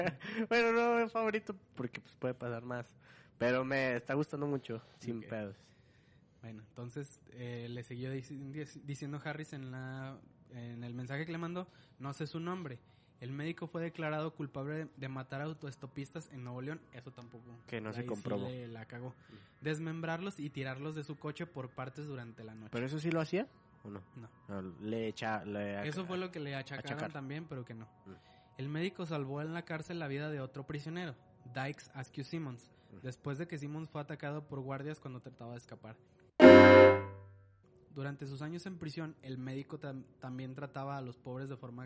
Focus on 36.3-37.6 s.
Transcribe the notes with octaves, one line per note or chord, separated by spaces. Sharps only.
G2 F3 C4 D#4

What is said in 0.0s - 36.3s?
bueno, no es favorito porque pues puede pasar más. Pero me está gustando mucho, sin pedos. Bueno, entonces eh, le siguió dic- diciendo Harris en, la, en el mensaje que le mandó, no sé su nombre. El médico fue declarado culpable de, matar autoestopistas en Nuevo León. Eso tampoco. Que no se ahí sí comprobó. le- la cagó. Desmembrarlos y tirarlos de su coche por partes durante la noche. ¿Pero eso sí lo hacía o no? no. No, le echa... Le Eso fue lo que le achacaron achacar. también, pero que no. Mm. El médico salvó en la cárcel la vida de otro prisionero, Dykes Askew Simmons, Mm. después de que Simmons fue atacado por guardias cuando trataba de escapar.